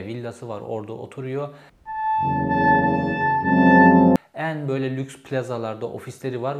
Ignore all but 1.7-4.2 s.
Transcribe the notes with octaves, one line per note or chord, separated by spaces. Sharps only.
A5
F#1 E2 C#3
A5
A5
F#2 C#3 F3 G#3 C4 A5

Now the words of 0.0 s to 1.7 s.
villası var orada oturuyor